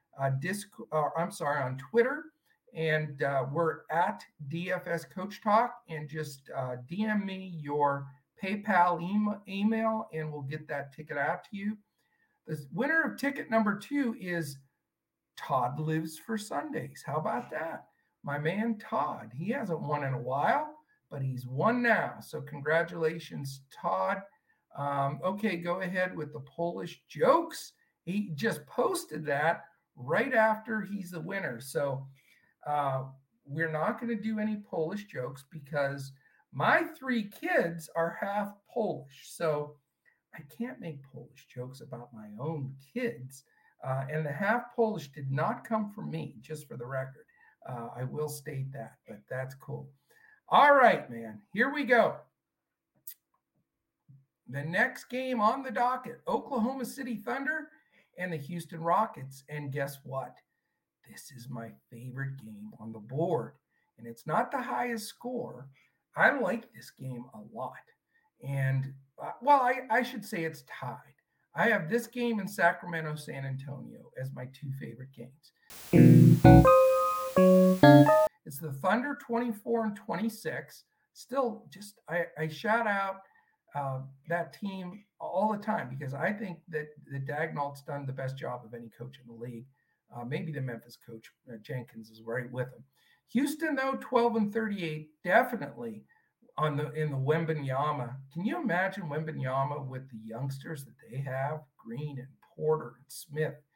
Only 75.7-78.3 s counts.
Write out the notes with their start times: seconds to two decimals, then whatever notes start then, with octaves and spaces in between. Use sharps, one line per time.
75.93 B2 D#3 F3
76.44 B1 E3 C#4 F#5
76.65 C5 D#6
77.36 F#3 C#5
77.83 C#3 D4 F5 G#6
78.06 D#5 A5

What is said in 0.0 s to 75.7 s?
uh, disc. Uh, I'm sorry, on Twitter, and uh, we're at DFS Coach Talk, and just uh, DM me your PayPal email, email, and we'll get that ticket out to you. The winner of ticket number two is Todd Lives for Sundays. How about that? My man Todd. He hasn't won in a while, but he's won now. So congratulations, Todd. Um, okay, go ahead with the Polish jokes. He just posted that right after he's the winner. So uh, we're not going to do any Polish jokes because my three kids are half Polish. So I can't make Polish jokes about my own kids. Uh, and the half Polish did not come from me, just for the record. Uh, I will state that, but that's cool. All right, man, here we go. The next game on the docket Oklahoma City Thunder and the Houston Rockets. And guess what? This is my favorite game on the board. And it's not the highest score. I like this game a lot. And uh, well, I, I should say it's tied. I have this game in Sacramento, San Antonio as my two favorite games.